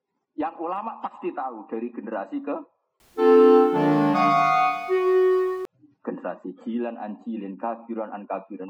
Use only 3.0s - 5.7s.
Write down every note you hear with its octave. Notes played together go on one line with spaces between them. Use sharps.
C4 D4 F4 A4
D#3 F#3 G#3 A#3 D4
F5 F#5 C#6 D#6
F#4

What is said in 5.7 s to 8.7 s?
generasi. Jilan an jilin, kabiran an kabiran.